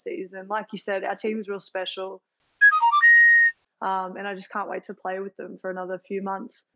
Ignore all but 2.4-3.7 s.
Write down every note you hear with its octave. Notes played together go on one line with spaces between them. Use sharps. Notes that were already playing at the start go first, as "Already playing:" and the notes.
G#6
D#6
A#5
D6
A#6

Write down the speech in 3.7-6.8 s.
Um, and I just can't wait to play with them for another few months.